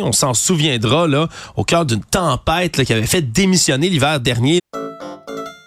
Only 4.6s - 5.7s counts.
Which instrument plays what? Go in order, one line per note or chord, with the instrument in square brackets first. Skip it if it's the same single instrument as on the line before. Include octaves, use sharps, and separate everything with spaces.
[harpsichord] A1 E5
G2 F3
A1 F5
E5
F5